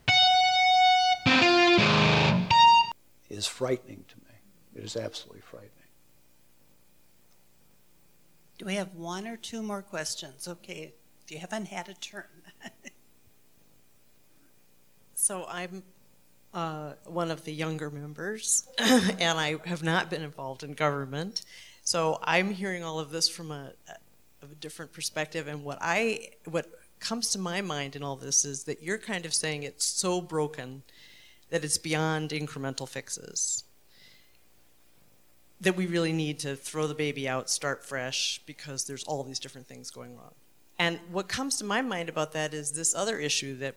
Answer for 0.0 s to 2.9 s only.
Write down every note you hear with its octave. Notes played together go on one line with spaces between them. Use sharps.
F#5
B3 C4
F4
D#2 G#3
A#5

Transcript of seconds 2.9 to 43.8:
is frightening to me. It is absolutely frightening. Do we have one or two more questions? Okay, you haven't had a turn. so I'm uh, one of the younger members, and I have not been involved in government. So I'm hearing all of this from a, a, different perspective. And what I what comes to my mind in all this is that you're kind of saying it's so broken that it's beyond incremental fixes. That we really need to throw the baby out, start fresh, because there's all these different things going wrong. And what comes to my mind about that is this other issue that